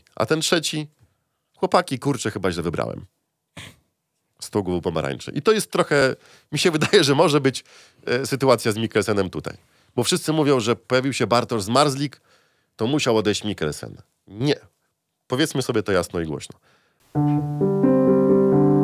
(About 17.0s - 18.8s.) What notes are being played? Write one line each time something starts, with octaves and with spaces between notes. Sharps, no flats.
D3
D3
G3
C4
G3
G3
D3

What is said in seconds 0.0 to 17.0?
A ten trzeci, chłopaki, kurczę, chyba źle wybrałem głową pomarańczy. I to jest trochę, mi się wydaje, że może być e, sytuacja z Mikkelsenem tutaj. Bo wszyscy mówią, że pojawił się Bartosz z Marzlik, to musiał odejść Mikkelsen. Nie. Powiedzmy sobie to jasno i głośno.